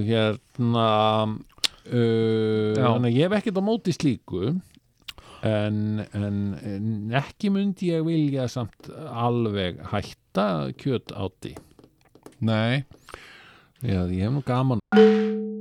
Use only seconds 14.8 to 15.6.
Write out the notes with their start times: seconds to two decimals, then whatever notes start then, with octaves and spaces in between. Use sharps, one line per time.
14.92 G#3 A4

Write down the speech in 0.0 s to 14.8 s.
hérna uh, ég hef ekkert á móti slíku en, en, en ekki myndi ég vilja samt alveg hætta kjöt átti. Nei, Já, ég hef nú gaman